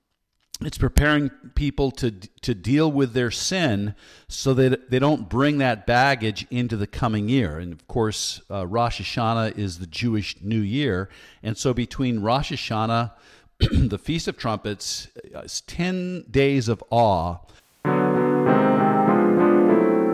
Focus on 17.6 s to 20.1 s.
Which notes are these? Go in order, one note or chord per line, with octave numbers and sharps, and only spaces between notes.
D3 F#3 B3
D3 F#3 B3
C3 D#3 G#3 C4
C3 D#3 G#3 C4
F3 G#3 B3 D4 F4
F3 G#3 B3 D4 F4
F#3 A3 C4 E4 A4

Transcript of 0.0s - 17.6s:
it's preparing people to to deal with their sin so that they don't bring that baggage into the coming year. And of course, uh, Rosh Hashanah is the Jewish New Year, and so between Rosh Hashanah, the Feast of Trumpets, uh, ten days of awe